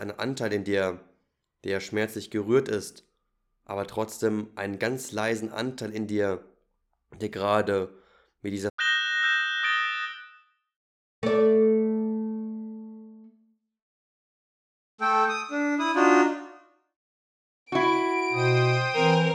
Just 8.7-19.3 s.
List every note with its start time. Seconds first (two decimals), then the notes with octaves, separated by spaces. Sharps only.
8.78 D#6 F#6 G6 A#6 E7 G7
9.23 E6 G6 E7
9.63 D#6 A6 D7 G7
11.23 A3 D5
15.01 A3 A4 G5
15.29 D#6
15.51 D4
15.79 E4 D#6
15.95 D4 D#4 F4 F#4
17.72 E4 F#4 D7
18.33 B2 C5 G5 D#6
18.95 E3 C4 A#4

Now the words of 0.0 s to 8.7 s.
einen Anteil in dir, der schmerzlich gerührt ist, aber trotzdem einen ganz leisen Anteil in dir, der gerade mit dieser